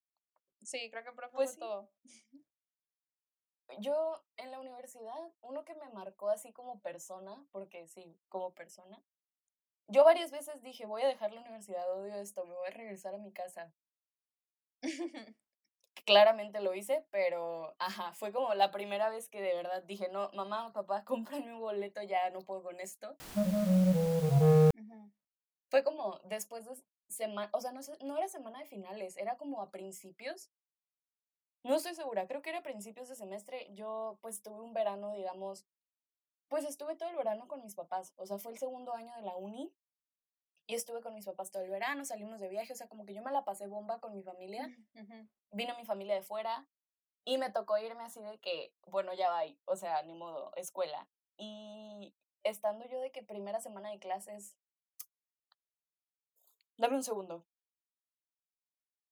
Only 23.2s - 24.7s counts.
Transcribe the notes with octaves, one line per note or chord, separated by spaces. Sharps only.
G#3
F#3
G#3
F#3
F#3
E3
D#3
C#3
D#3